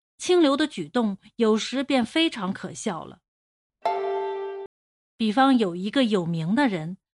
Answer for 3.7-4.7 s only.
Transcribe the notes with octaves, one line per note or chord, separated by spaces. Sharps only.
G4 A4 F5